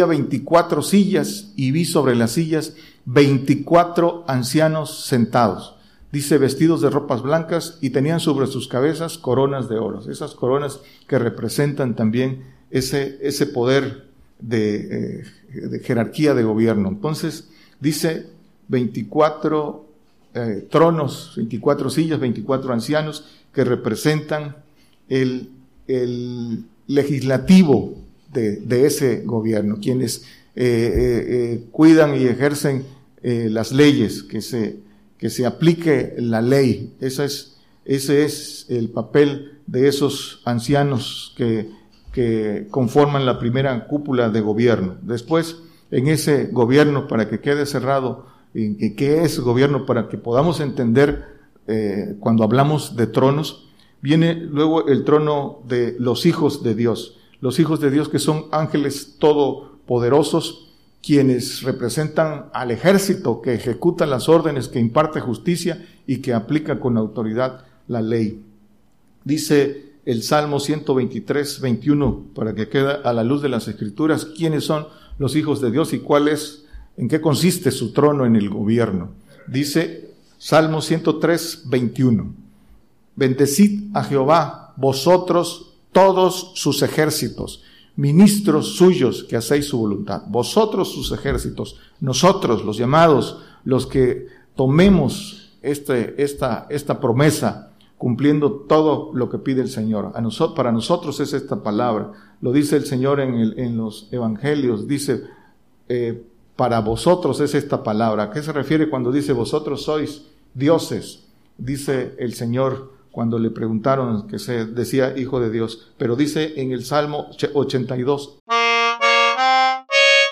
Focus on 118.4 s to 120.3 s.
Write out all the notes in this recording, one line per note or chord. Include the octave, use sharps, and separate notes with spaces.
A#3
A#3 C#5
C4
C#5 D#5